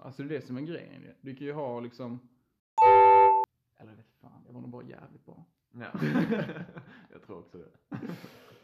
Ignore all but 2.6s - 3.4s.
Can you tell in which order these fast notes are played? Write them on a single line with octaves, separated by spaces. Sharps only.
A5 B4 G4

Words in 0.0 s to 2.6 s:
Alltså det är det som är grejen. Du kan ju ha liksom,